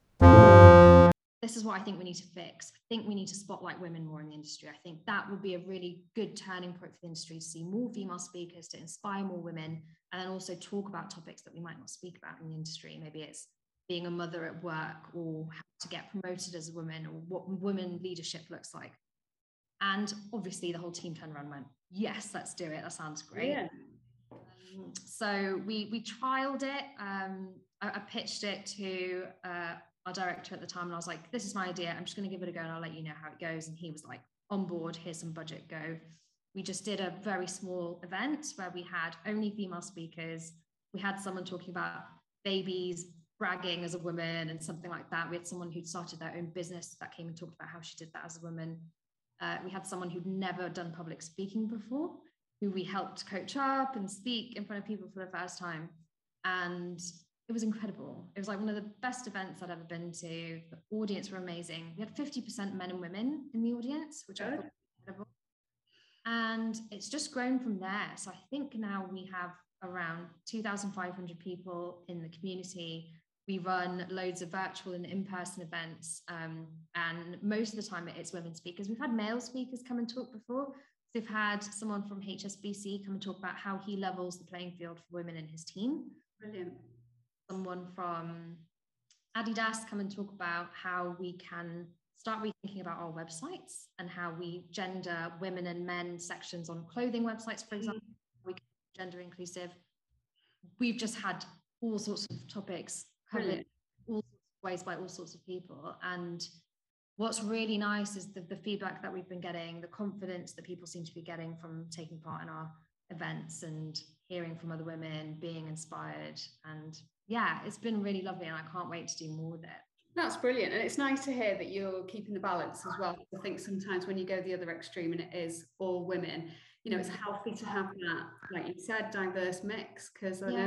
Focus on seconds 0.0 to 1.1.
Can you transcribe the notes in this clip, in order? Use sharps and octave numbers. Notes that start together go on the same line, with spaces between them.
F2 F3
A2
G2
F2
F2